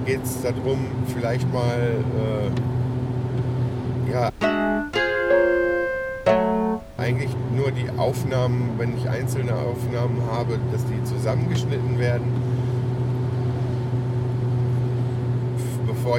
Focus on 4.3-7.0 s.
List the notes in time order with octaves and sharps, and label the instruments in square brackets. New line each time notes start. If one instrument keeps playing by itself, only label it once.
[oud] G#3 F#4 E5 [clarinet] D4
[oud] F4 G#4 [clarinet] C5
[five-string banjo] A#3 C#5
[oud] F#3 A3 [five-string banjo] C#5 E5